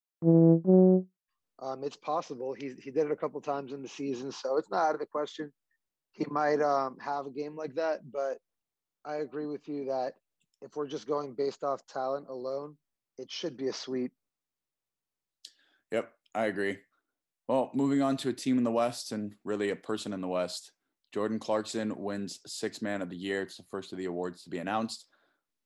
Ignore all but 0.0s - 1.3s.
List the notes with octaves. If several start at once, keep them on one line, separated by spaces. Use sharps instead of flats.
E3
F#3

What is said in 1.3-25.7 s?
Um, it's possible. He, he did it a couple times in the season, so it's not out of the question. He might um, have a game like that, but I agree with you that if we're just going based off talent alone, it should be a sweep. Yep. I agree. Well, moving on to a team in the West and really a person in the West. Jordan Clarkson wins Six Man of the Year. It's the first of the awards to be announced.